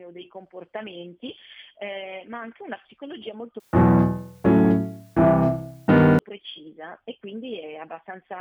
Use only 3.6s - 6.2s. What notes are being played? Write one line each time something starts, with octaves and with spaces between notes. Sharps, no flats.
E2 B2 F#3
A2 F#3 A3 C#4
C2 C3 E3
G2 D#3 G3 B3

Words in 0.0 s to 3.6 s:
o dei comportamenti, eh, ma anche una psicologia molto